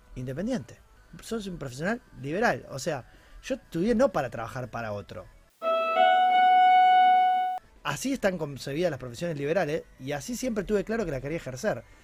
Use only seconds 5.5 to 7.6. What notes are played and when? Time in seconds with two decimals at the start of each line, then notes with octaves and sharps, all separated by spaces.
5.62 E5
5.95 F#5
6.31 F#5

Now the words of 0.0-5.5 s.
independiente. Soy un profesional liberal. O sea, yo estudié no para trabajar para otro.